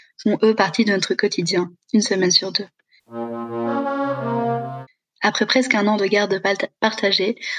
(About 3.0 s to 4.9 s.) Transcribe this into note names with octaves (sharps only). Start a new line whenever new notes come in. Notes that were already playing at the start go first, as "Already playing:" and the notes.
A#2
A#2
A#2
C#4
C#4
C3
A#3
C3
C3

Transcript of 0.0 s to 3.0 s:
font eux partie de notre quotidien, une semaine sur deux.